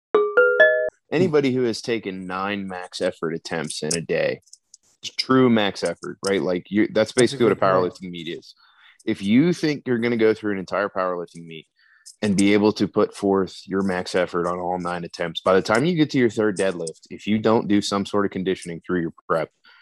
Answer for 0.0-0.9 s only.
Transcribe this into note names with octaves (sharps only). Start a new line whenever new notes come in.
G#4
B4
D#5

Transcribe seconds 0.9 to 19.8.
anybody who has taken nine max effort attempts in a day, true max effort, right? Like you that's basically what a powerlifting meet is. If you think you're going to go through an entire powerlifting meet and be able to put forth your max effort on all nine attempts, by the time you get to your third deadlift, if you don't do some sort of conditioning through your prep,